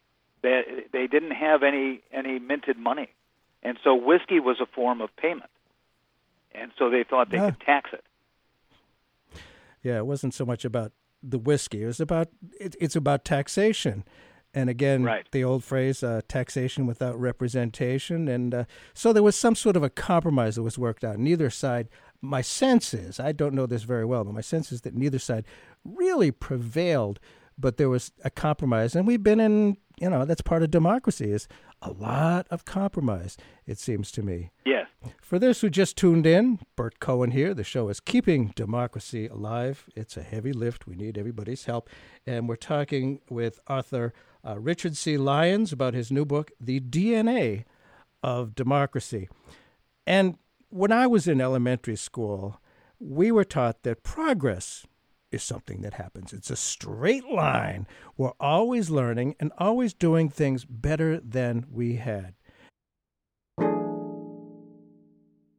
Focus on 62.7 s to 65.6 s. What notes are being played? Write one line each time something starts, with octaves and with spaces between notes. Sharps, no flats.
E3 F#3 A3 D4 G#4 A4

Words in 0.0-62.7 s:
They they didn't have any any minted money, and so whiskey was a form of payment, and so they thought they Yeah. could tax it. Yeah, it wasn't so much about the whiskey. It was about it, it's about taxation, and again, Right. the old phrase uh, "taxation without representation." And uh, so there was some sort of a compromise that was worked out. Neither side. My sense is, I don't know this very well, but my sense is that neither side really prevailed. But there was a compromise, and we've been in. You know, that's part of democracy is a lot of compromise. It seems to me. Yes. For those who just tuned in, Bert Cohen here. The show is Keeping Democracy Alive. It's a heavy lift. We need everybody's help. And we're talking with author uh, Richard C. Lyons about his new book, The DNA of Democracy. And when I was in elementary school, we were taught that progress is something that happens. It's a straight line. We're always learning and always doing things better than we had.